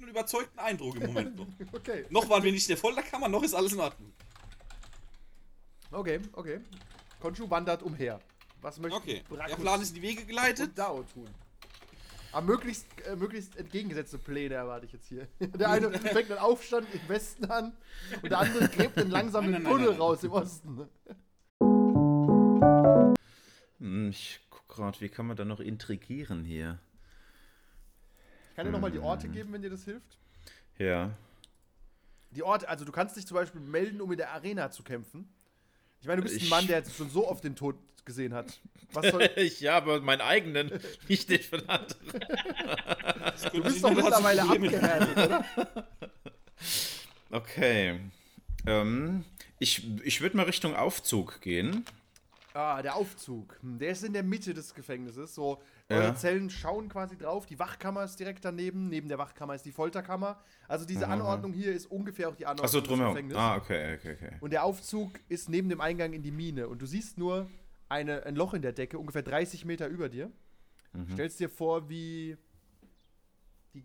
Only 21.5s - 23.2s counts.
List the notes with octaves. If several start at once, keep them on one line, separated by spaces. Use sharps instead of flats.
G#3 B3
D3
G#3 B3
D3 D5 F#5
C#5 E5
G#3 B3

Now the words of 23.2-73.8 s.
Hm, Ich guck gerade, wie kann man da noch intrigieren hier? Ich kann dir nochmal die Orte geben, wenn dir das hilft. Ja. Die Orte, also du kannst dich zum Beispiel melden, um in der Arena zu kämpfen. Ich meine, du bist ein Ich- Mann, der jetzt schon so oft den Tod gesehen hat. Was soll, Ich ja, aber meinen eigenen, nicht den von anderen. du bist doch mittlerweile abgehärtet, oder? Okay. Ähm, ich ich würde mal Richtung Aufzug gehen. Ah, der Aufzug. Hm, Der ist in der Mitte des Gefängnisses. So, Ja. eure Zellen schauen quasi drauf. Die Wachkammer ist direkt daneben. Neben der Wachkammer ist die Folterkammer. Also diese Anordnung hier ist ungefähr auch die Anordnung Achso, des drumherum. Gefängnisses. Ah, okay, okay, okay. Und der Aufzug ist neben dem Eingang in die Mine. Und du siehst nur eine, ein Loch in der Decke, ungefähr 30 Meter über dir. Mhm. Stellst dir vor, wie die